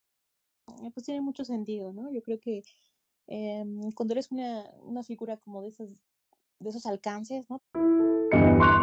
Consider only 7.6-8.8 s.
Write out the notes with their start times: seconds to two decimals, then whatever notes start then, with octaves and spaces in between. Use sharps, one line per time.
7.75 E4
7.99 A4
8.32 G1 E2 G2 D#5 C#7
8.60 C6 C#6 F#6 F7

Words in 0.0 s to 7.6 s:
Eh, pues tiene mucho sentido, ¿no? Yo creo que Em, cuando eres una, una figura como de esas de esos alcances, ¿no?